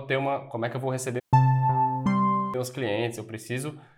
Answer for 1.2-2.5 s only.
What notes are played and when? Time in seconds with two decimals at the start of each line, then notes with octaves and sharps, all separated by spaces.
1.33 C3 A5
1.69 C3
2.06 G3 C6